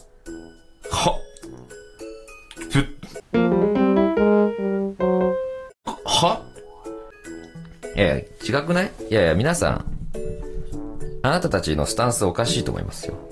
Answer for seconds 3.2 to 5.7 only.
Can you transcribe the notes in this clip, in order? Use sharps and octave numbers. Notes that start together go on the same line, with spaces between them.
F3 A#3
G3
G#3
G3 C4
E4
G#3 A#4
G3
F#3 C5
C5